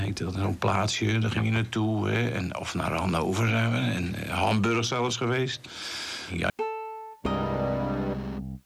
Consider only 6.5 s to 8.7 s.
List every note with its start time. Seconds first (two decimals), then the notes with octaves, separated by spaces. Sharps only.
6.59 A4
7.25 C2 G2 C3 G3 G#3 A#4 D#5